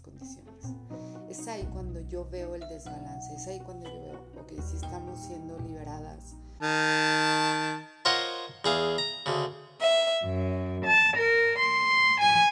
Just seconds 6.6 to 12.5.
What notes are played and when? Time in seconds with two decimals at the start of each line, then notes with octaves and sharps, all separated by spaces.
6.61 D#3 A5
8.05 F4 A#4 C5 C#5 D#5 F#5
8.65 E2 G#4 F5
8.98 A#5
9.26 D2 C#3
9.81 E5
10.23 F#2
10.84 A5
11.16 A#4
11.58 C6
12.20 G#5